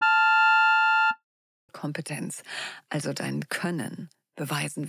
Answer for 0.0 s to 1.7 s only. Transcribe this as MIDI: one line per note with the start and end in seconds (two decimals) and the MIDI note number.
0.02 1.10 81
0.02 1.10 89